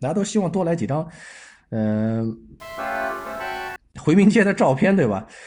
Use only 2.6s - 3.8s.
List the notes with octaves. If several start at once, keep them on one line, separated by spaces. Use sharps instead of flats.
E5 C6
A3 C#4 F4 G4 A4 B4
A3 C#4 A4 C5
F#4 G5 A5 B5 C#6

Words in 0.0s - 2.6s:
大家都希望多来几张，嗯，